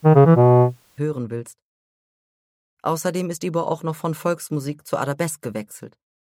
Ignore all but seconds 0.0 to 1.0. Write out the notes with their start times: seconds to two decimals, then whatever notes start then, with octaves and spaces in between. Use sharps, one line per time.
0.05 D#3
0.15 C#3
0.26 E3
0.36 B2